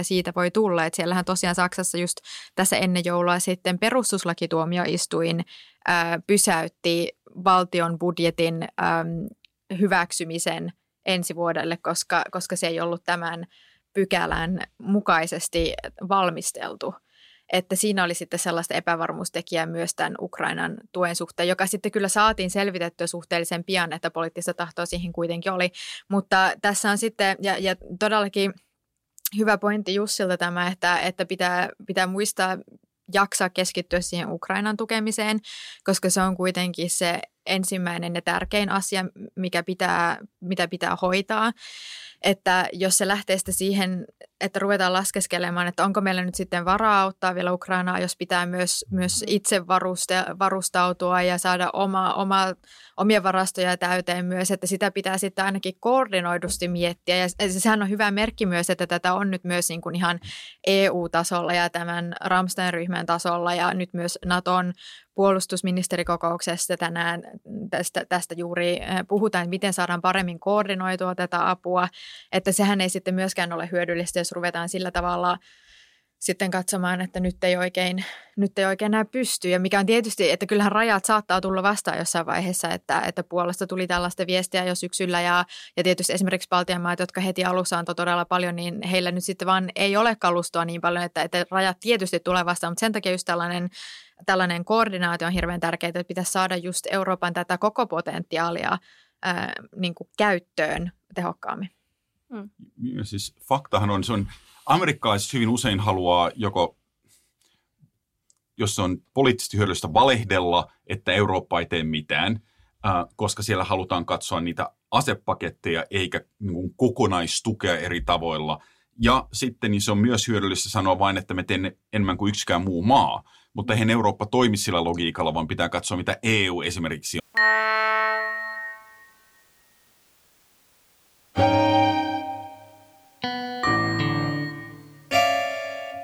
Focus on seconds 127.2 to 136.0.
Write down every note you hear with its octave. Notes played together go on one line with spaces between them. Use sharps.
A3 A#6
G#2 C#4 D#4 C#5 G5
B3
A1 D6 A#6
D3
C#4 D5 E5 F5 D6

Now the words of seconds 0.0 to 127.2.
siitä voi tulla. Että siellähän tosiaan Saksassa just tässä ennen joulua sitten perustuslakituomioistuin ää, pysäytti valtion budjetin ää, hyväksymisen ensi vuodelle, koska, koska se ei ollut tämän pykälän mukaisesti valmisteltu että siinä oli sitten sellaista epävarmuustekijää myös tämän Ukrainan tuen suhteen, joka sitten kyllä saatiin selvitettyä suhteellisen pian, että poliittista tahtoa siihen kuitenkin oli. Mutta tässä on sitten, ja, ja todellakin hyvä pointti Jussilta tämä, että, että pitää, pitää muistaa jaksaa keskittyä siihen Ukrainan tukemiseen, koska se on kuitenkin se ensimmäinen ja tärkein asia, mikä pitää, mitä pitää hoitaa. Että jos se lähtee sitten siihen, että ruvetaan laskeskelemaan, että onko meillä nyt sitten varaa auttaa vielä Ukrainaa, jos pitää myös, myös itse varuste, varustautua ja saada oma, oma, omia varastoja täyteen myös, että sitä pitää sitten ainakin koordinoidusti miettiä. Ja sehän on hyvä merkki myös, että tätä on nyt myös niin kuin ihan EU-tasolla ja tämän Ramstein-ryhmän tasolla ja nyt myös Naton puolustusministerikokouksessa tänään tästä, tästä juuri eh, puhutaan, miten saadaan paremmin koordinoitua tätä apua, että sehän ei sitten myöskään ole hyödyllistä, jos ruvetaan sillä tavalla sitten katsomaan, että nyt ei oikein, nyt ei oikein enää pysty. Ja mikä on tietysti, että kyllähän rajat saattaa tulla vastaan jossain vaiheessa, että, että Puolasta tuli tällaista viestiä jo syksyllä ja, ja tietysti esimerkiksi Baltian maat, jotka heti alussa antoi todella paljon, niin heillä nyt sitten vaan ei ole kalustoa niin paljon, että, että rajat tietysti tulee vastaan, mutta sen takia just tällainen tällainen koordinaatio on hirveän tärkeää, että pitäisi saada just Euroopan tätä koko potentiaalia ää, niin kuin käyttöön tehokkaammin. Mm. Siis faktahan on, se on, amerikkalaiset hyvin usein haluaa joko jos se on poliittisesti hyödyllistä valehdella, että Eurooppa ei tee mitään, koska siellä halutaan katsoa niitä asepaketteja eikä niin kokonaistukea eri tavoilla. Ja sitten niin se on myös hyödyllistä sanoa vain, että me teemme enemmän kuin yksikään muu maa mutta eihän Eurooppa toimi sillä logiikalla, vaan pitää katsoa, mitä EU esimerkiksi